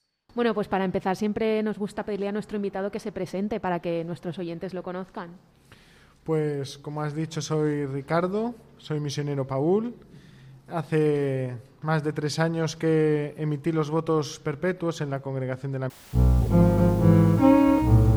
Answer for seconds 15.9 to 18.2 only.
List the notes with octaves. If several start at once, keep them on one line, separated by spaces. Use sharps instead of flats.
B1
G#1 F3
G#2 E3
C#4 D#4
B1 A2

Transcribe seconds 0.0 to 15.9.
Bueno, pues para empezar siempre nos gusta pedirle a nuestro invitado que se presente para que nuestros oyentes lo conozcan. Pues como has dicho, soy Ricardo, soy misionero Paul. Hace más de tres años que emití los votos perpetuos en la congregación de la